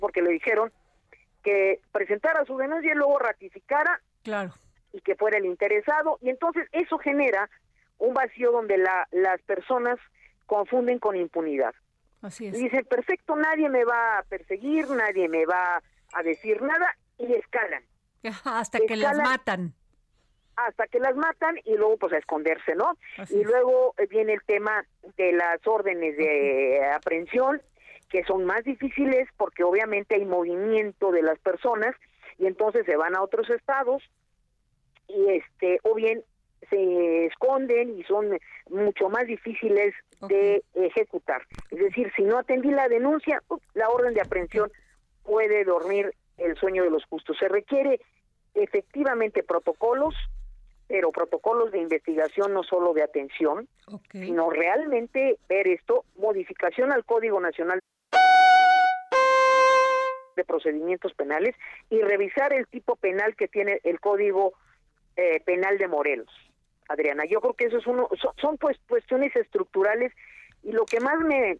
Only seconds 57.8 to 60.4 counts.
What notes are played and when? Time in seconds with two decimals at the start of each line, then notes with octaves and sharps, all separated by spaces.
58.13 F#5
59.12 C5